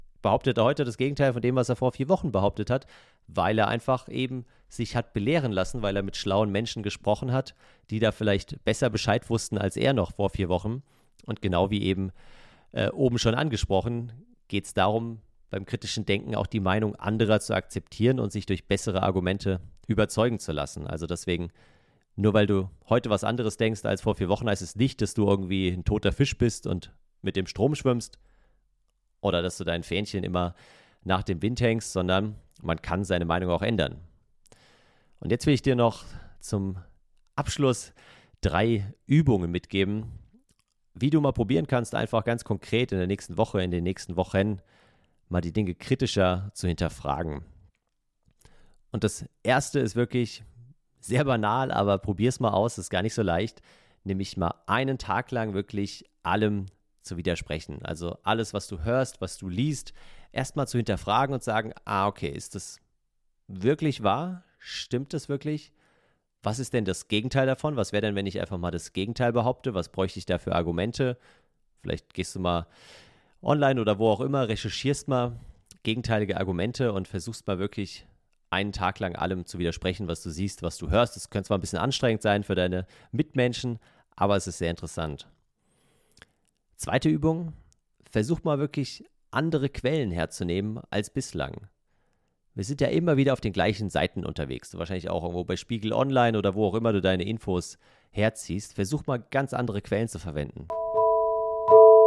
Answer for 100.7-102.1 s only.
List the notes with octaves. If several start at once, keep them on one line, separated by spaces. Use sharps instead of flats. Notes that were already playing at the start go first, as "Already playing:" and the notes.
Already playing: A4 E5 B5
A4 E5 B5
A4 E5 B5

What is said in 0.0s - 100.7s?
behauptet er heute das Gegenteil von dem, was er vor vier Wochen behauptet hat, weil er einfach eben sich hat belehren lassen, weil er mit schlauen Menschen gesprochen hat, die da vielleicht besser Bescheid wussten als er noch vor vier Wochen. Und genau wie eben äh, oben schon angesprochen, geht es darum, beim kritischen Denken auch die Meinung anderer zu akzeptieren und sich durch bessere Argumente überzeugen zu lassen. Also deswegen, nur weil du heute was anderes denkst als vor vier Wochen, heißt es nicht, dass du irgendwie ein toter Fisch bist und mit dem Strom schwimmst, oder dass du dein Fähnchen immer nach dem Wind hängst, sondern man kann seine Meinung auch ändern. Und jetzt will ich dir noch zum Abschluss drei Übungen mitgeben, wie du mal probieren kannst, einfach ganz konkret in der nächsten Woche, in den nächsten Wochen mal die Dinge kritischer zu hinterfragen. Und das erste ist wirklich sehr banal, aber probier's mal aus, ist gar nicht so leicht, nämlich mal einen Tag lang wirklich allem zu widersprechen. Also alles, was du hörst, was du liest, erstmal zu hinterfragen und sagen, ah, okay, ist das wirklich wahr? Stimmt das wirklich? Was ist denn das Gegenteil davon? Was wäre denn, wenn ich einfach mal das Gegenteil behaupte? Was bräuchte ich da für Argumente? Vielleicht gehst du mal online oder wo auch immer, recherchierst mal gegenteilige Argumente und versuchst mal wirklich einen Tag lang allem zu widersprechen, was du siehst, was du hörst. Das könnte zwar ein bisschen anstrengend sein für deine Mitmenschen, aber es ist sehr interessant. Zweite Übung, versuch mal wirklich andere Quellen herzunehmen als bislang. Wir sind ja immer wieder auf den gleichen Seiten unterwegs. Wahrscheinlich auch irgendwo bei Spiegel Online oder wo auch immer du deine Infos herziehst. Versuch mal ganz andere Quellen zu verwenden.